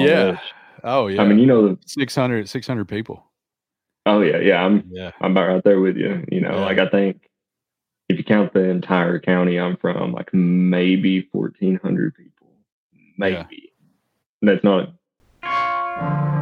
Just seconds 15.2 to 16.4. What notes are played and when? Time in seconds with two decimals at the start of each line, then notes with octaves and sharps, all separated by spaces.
15.43 F4 C#5
15.97 D3 F3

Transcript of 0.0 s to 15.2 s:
yeah. Oh yeah. I mean, you know the. 600, 600 people. Oh yeah, yeah. I'm Yeah. I'm about right there with you. You know, Yeah. like I think if you count the entire county I'm from, like maybe 1,400 people, maybe. And that's not